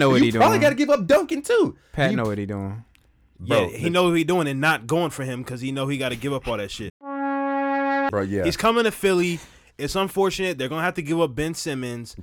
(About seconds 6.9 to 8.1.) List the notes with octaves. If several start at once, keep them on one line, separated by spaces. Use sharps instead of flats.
C#4